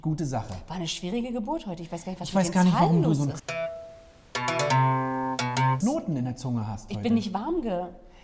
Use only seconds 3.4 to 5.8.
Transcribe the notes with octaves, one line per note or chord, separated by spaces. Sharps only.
E3
B2
E3
D3
C3
B2
C3